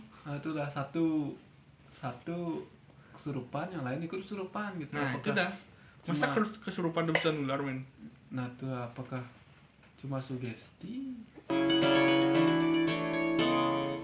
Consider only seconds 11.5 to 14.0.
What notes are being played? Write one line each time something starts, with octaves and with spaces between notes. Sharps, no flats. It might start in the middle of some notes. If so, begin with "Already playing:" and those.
Already playing: C#3 F#3 C#4 E4 G#5
F#5
C#3 F#3 C#4 E4 D5
C#5
B4
F#4
E3 A3 D4 E4
F#4
D5
D5
E3 A3 D4 C#5
C#5
C#3 G#3 B3 A4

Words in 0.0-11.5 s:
nah itu udah satu satu kesurupan yang lain ikut kesurupan gitu. Nah itu Apakah- dah. Masa kesurupan tuh bisa nular men? Nah itu apakah cuma sugesti?